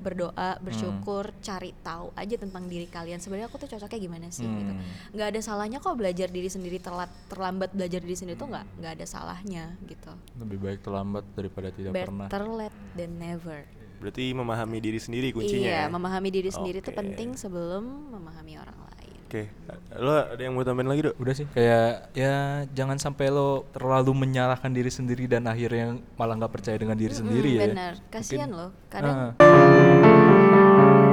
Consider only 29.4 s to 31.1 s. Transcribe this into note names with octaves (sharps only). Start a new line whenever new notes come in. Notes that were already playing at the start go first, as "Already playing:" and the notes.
Already playing: D3 F3 D5
C#3
F3
A3
G3
G3
C#3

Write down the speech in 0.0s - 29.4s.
berdoa bersyukur cari tahu aja tentang diri kalian sebenarnya aku tuh cocoknya gimana sih gitu Hmm. nggak ada salahnya kok belajar diri sendiri telat terlambat belajar diri sendiri tuh nggak nggak ada salahnya gitu Lebih baik terlambat daripada tidak pernah. better late than never Berarti memahami diri sendiri kuncinya. iya ya? memahami diri sendiri itu penting sebelum memahami orang lain Oke, lo ada yang mau tambahin lagi dok? Udah sih, kayak ya jangan sampai lo terlalu menyalahkan diri sendiri dan akhirnya malah nggak percaya dengan diri Mm-mm, sendiri ya. bener kasihan loh kadang Ah.